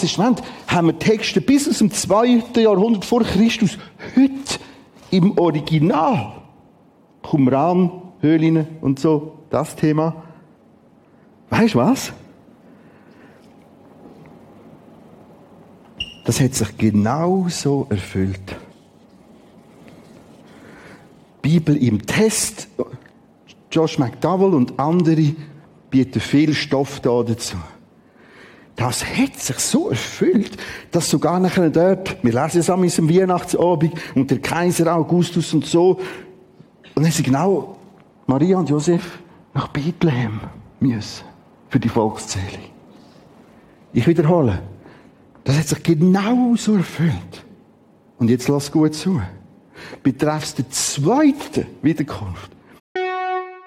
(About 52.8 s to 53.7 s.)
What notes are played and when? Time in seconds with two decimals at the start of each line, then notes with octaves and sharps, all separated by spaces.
52.95 F#4